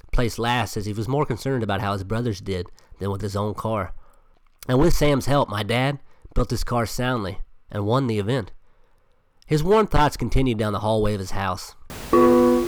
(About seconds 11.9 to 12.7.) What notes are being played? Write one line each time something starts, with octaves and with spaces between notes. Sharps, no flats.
B3 F4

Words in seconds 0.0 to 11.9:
placed last as he was more concerned about how his brothers did than with his own car. And with Sam's help, my dad built his car soundly and won the event. His warm thoughts continued down the hallway of his house,